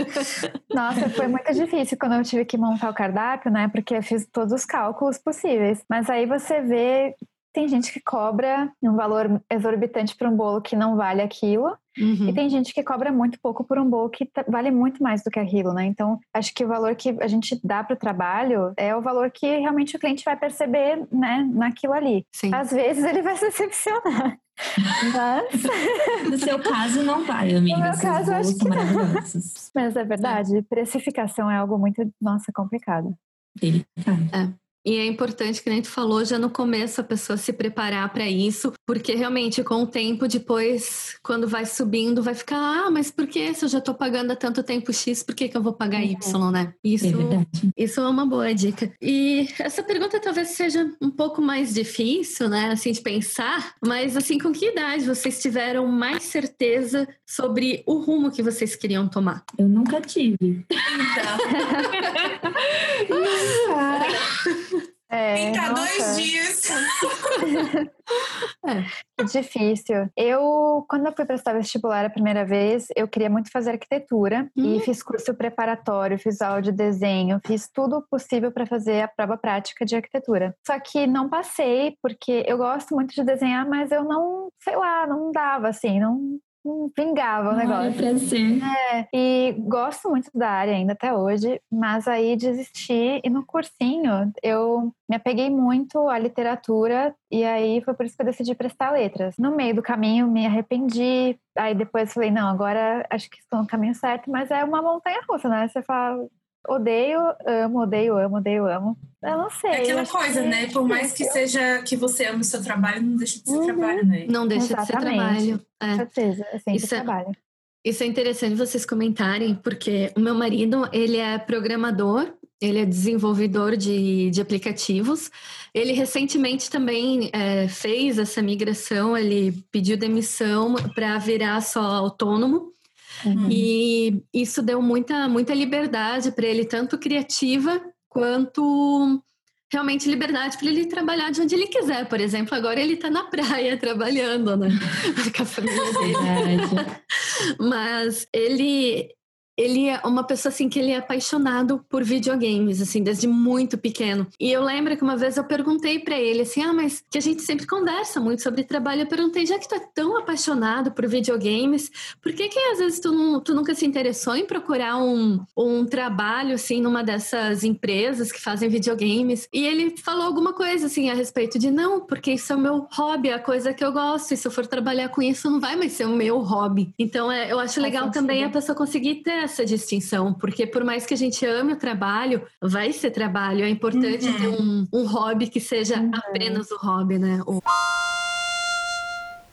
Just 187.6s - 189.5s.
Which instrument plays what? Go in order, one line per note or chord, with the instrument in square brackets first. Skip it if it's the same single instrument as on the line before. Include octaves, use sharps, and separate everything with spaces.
[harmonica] F5 [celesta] A#5 C6 D#6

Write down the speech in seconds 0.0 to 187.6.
Nossa, foi muito difícil quando eu tive que montar o cardápio, né? Porque eu fiz todos os cálculos possíveis. Mas aí você vê tem gente que cobra um valor exorbitante para um bolo que não vale aquilo. Uhum. E tem gente que cobra muito pouco por um bolo que vale muito mais do que aquilo, né? Então, acho que o valor que a gente dá para o trabalho é o valor que realmente o cliente vai perceber, né, naquilo ali. Sim. Às vezes ele vai se decepcionar. Mas... No seu caso, não vai, amiga. No meu caso, acho que não. Mas é verdade, é. precificação é algo muito, nossa, complicado. Delicado. É. E é importante, que a gente falou já no começo, a pessoa se preparar para isso, porque realmente com o tempo depois, quando vai subindo, vai ficar, ah, mas por que se eu já estou pagando há tanto tempo X, por que, que eu vou pagar Y, né? Isso, é isso é uma boa dica. E essa pergunta talvez seja um pouco mais difícil, né, assim, de pensar, mas assim, com que idade vocês tiveram mais certeza sobre o rumo que vocês queriam tomar? Eu nunca tive. Então. É, Fica dois dias. é, difícil. Eu, quando eu fui prestar vestibular a primeira vez, eu queria muito fazer arquitetura hum. e fiz curso preparatório, fiz aula de desenho, fiz tudo possível para fazer a prova prática de arquitetura. Só que não passei porque eu gosto muito de desenhar, mas eu não, sei lá, não dava assim, não vingava o negócio. Ser. É, e gosto muito da área ainda até hoje, mas aí desisti e no cursinho eu me apeguei muito à literatura e aí foi por isso que eu decidi prestar letras. No meio do caminho me arrependi, aí depois falei, não, agora acho que estou no caminho certo, mas é uma montanha russa, né? Você fala, odeio, amo, odeio, amo, odeio, amo. Eu não sei. É aquela coisa, que... né? Por mais que seja que você ame o seu trabalho, não deixa de ser uhum. trabalho, né? Não deixa Exatamente. de ser trabalho. É. Com certeza, é sempre Isso é trabalho. É... Isso é interessante vocês comentarem, porque o meu marido, ele é programador, ele é desenvolvedor de, de aplicativos. Ele recentemente também é, fez essa migração, ele pediu demissão para virar só autônomo. Uhum. E isso deu muita, muita liberdade para ele, tanto criativa quanto realmente liberdade para ele trabalhar de onde ele quiser. Por exemplo, agora ele está na praia trabalhando, né? Com a família dele. Mas ele ele é uma pessoa assim que ele é apaixonado por videogames, assim, desde muito pequeno. E eu lembro que uma vez eu perguntei para ele assim: "Ah, mas que a gente sempre conversa muito sobre trabalho". Eu perguntei: "Já que tu é tão apaixonado por videogames, por que que às vezes tu, não, tu nunca se interessou em procurar um, um trabalho assim numa dessas empresas que fazem videogames?". E ele falou alguma coisa assim a respeito de: "Não, porque isso é o meu hobby, é a coisa que eu gosto, e se eu for trabalhar com isso não vai mais ser o meu hobby". Então, é, eu acho legal também a pessoa conseguir ter essa distinção, porque por mais que a gente ame o trabalho, vai ser trabalho. É importante uhum. ter um, um, hobby que seja uhum. apenas o hobby, né? O...